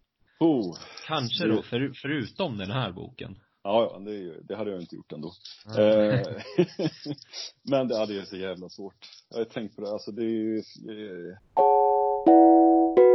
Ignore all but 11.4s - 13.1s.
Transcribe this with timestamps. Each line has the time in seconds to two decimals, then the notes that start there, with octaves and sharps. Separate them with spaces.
11.57 G#4 C#5 F#5 A5
12.26 E4 B4 D5 F#5
12.97 F#4 B4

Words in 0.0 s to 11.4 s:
Oh, kanske då, för, förutom den här boken. Ja, ja, det, det hade jag inte gjort ändå. Eh, men det, det är så jävla svårt. Jag har tänkt på det, alltså det är ju,